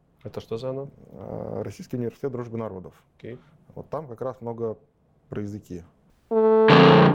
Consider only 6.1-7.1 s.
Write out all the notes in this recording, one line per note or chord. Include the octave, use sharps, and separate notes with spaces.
A3
F2 D3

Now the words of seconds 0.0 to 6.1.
это что за оно? Э, Российский университет дружбы народов. Okay. Вот там как раз много про языки.